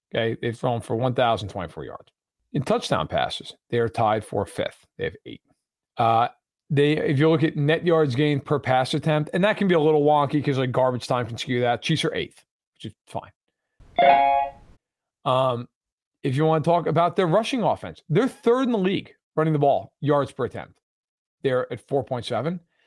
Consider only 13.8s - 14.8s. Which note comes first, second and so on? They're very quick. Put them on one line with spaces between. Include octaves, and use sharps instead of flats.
F5 C#5 F#5 G#5